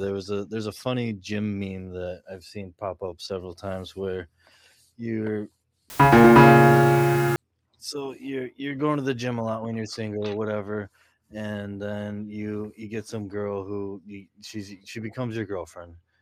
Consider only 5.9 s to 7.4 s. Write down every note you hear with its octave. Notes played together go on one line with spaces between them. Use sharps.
C#3
A#2
A#2
C#3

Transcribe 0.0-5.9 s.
There was a there's a funny gym meme that I've seen pop up several times where you're